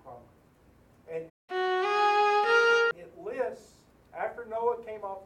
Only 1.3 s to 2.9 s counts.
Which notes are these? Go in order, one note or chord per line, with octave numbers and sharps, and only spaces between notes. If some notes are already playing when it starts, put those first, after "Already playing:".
F#4
G#4
A#4